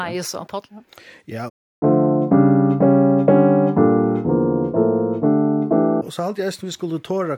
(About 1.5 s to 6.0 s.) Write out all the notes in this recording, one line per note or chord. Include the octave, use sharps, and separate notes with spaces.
D3 F3 A3
C#3 G3 D4
C#3 G3 C#4
D3 G3 C#4
A#2 G3 D4 A4
E2 D3 F3 A#3
A2 F3 A#3 E4 A4
D3 A3 D4 G4
E3 A3 D4 G4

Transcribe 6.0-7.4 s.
og så alltid jeg vi skulle tåre